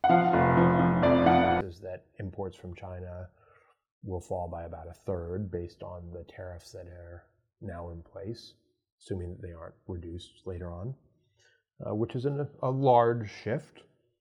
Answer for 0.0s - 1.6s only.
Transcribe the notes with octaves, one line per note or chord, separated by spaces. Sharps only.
F#5
F3 F5
F1
F3
F3
F2 D5
F3 F#5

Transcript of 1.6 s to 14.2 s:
is that imports from China will fall by about a third based on the tariffs that are now in place, assuming that they aren't reduced later on, uh, which is an, a large shift.